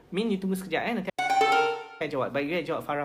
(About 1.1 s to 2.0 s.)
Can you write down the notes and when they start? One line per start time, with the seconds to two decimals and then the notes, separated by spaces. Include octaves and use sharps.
1.19 F#5
1.30 G5
1.41 A4
1.52 A#4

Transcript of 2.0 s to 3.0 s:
saya jawab. Bagi saya jawab Farah